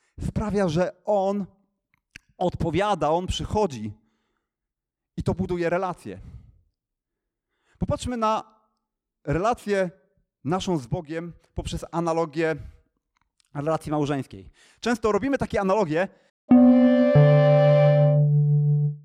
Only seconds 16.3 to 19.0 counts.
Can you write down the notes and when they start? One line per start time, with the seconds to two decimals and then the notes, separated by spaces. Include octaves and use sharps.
16.51 B3 C4 D5
17.15 D3